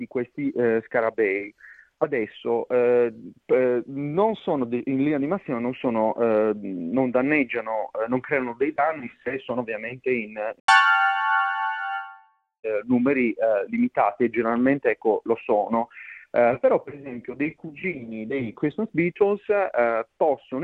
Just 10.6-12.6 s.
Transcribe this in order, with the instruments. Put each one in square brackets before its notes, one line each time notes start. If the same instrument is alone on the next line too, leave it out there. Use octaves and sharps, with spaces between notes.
[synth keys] G5 A5 C#6 F6 F#6